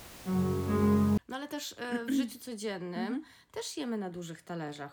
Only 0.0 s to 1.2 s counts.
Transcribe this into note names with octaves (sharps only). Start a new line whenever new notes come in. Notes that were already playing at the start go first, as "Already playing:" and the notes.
F#2 C#3 F#3
G#3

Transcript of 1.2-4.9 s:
No ale też e, w życiu codziennym też jemy na dużych talerzach.